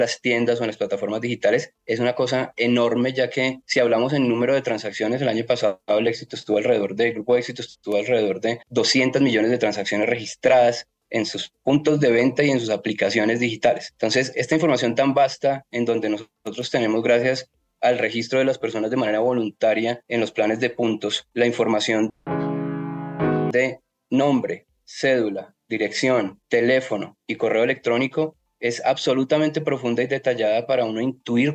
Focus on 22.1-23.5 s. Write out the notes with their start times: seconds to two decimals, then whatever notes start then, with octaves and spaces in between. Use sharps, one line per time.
22.27 C#3 E3 G#3
23.19 D#3 G#3 B3 F#4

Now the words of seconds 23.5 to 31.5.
de nombre, cédula, dirección, teléfono y correo electrónico es absolutamente profunda y detallada para uno intuir